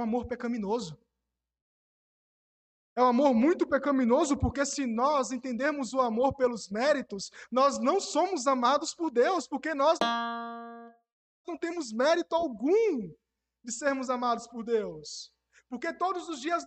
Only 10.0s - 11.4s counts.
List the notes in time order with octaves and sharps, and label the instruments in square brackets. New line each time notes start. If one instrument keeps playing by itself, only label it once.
[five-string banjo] A#3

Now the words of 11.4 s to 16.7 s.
não temos mérito algum de sermos amados por Deus. Porque todos os dias